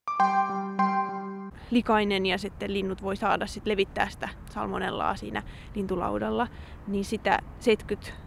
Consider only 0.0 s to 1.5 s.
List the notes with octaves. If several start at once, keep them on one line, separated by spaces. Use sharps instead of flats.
D6
G3 G5 C6
G3
G3 G5 C6
G3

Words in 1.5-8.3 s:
likainen ja sitten linnut voi saada sitten levittää sitä salmonellaa siinä lintulaudalla, niin sitä 70